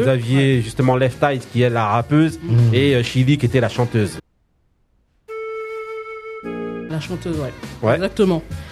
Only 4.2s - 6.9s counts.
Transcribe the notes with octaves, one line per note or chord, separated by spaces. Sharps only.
A4
A#1 G#4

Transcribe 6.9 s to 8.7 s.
La chanteuse, ouais. Ouais. Exactement.